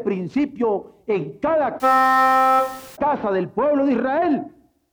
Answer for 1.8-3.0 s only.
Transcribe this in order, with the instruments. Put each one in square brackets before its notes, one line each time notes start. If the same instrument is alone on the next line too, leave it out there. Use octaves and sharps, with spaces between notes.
[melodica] C4